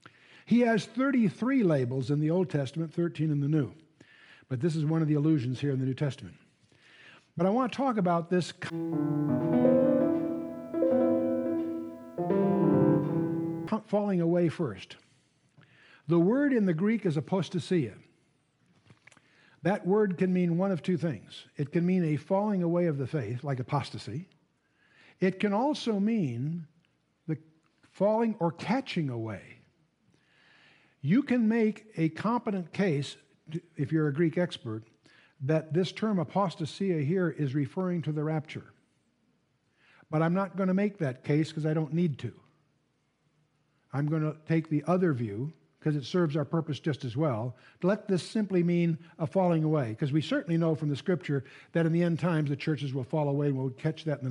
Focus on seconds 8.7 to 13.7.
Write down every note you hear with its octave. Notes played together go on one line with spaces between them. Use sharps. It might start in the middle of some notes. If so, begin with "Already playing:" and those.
Already playing: E3
D3
B2
E3
B3
C4
D4
E4
E4
C4
B3
E4
E4
F3
G3
F3
E3
D3
C3
E3
E3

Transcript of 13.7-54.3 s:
falling away first. The word in the Greek is apostasia. That word can mean one of two things. It can mean a falling away of the faith, like apostasy. It can also mean the falling or catching away. You can make a competent case, if you're a Greek expert, that this term apostasia here is referring to the rapture. But I'm not going to make that case because I don't need to. I'm going to take the other view because it serves our purpose just as well. Let this simply mean a falling away, because we certainly know from the scripture that in the end times the churches will fall away, and we'll catch that in the